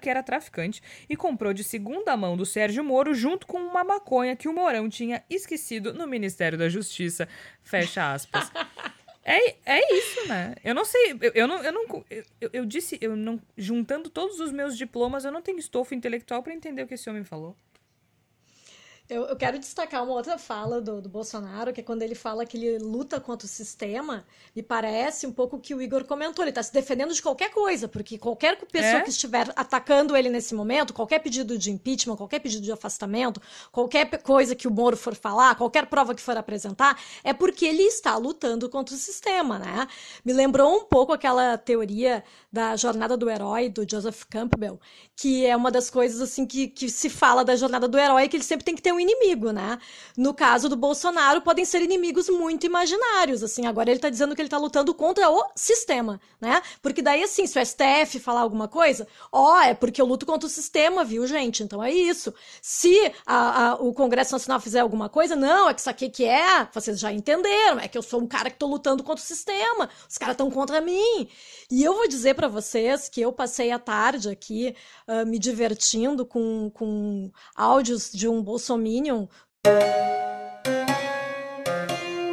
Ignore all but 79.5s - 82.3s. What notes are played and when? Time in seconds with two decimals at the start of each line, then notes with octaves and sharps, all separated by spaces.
79.65 G#3
79.81 F#5
80.65 C4
80.88 C#4
81.66 F3
81.89 F4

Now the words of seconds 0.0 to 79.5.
que era traficante, e comprou de segunda mão do Sérgio Moro junto com uma maconha que o Mourão tinha esquecido no Ministério da Justiça. Fecha aspas. É, é isso, né? Eu não sei, eu, eu não, eu não, eu, eu disse, eu não, juntando todos os meus diplomas, eu não tenho estofo intelectual para entender o que esse homem falou. Eu, eu, quero destacar uma outra fala do, do, Bolsonaro, que é quando ele fala que ele luta contra o sistema, me parece um pouco que o Igor comentou, ele está se defendendo de qualquer coisa, porque qualquer pessoa é? que estiver atacando ele nesse momento, qualquer pedido de impeachment, qualquer pedido de afastamento, qualquer coisa que o Moro for falar, qualquer prova que for apresentar, é porque ele está lutando contra o sistema, né? Me lembrou um pouco aquela teoria da jornada do herói, do Joseph Campbell, que é uma das coisas assim que, que se fala da jornada do herói, que ele sempre tem que ter um inimigo, né? No caso do Bolsonaro, podem ser inimigos muito imaginários, assim. Agora ele tá dizendo que ele tá lutando contra o sistema, né? Porque daí, assim, se o STF falar alguma coisa, ó, é porque eu luto contra o sistema, viu, gente? Então é isso. Se a, a, o Congresso Nacional fizer alguma coisa, não, é que isso aqui que é, vocês já entenderam, é que eu sou um cara que tô lutando contra o sistema, os caras estão contra mim. E eu vou dizer para vocês que eu passei a tarde aqui uh, me divertindo com, com áudios de um Bolsonaro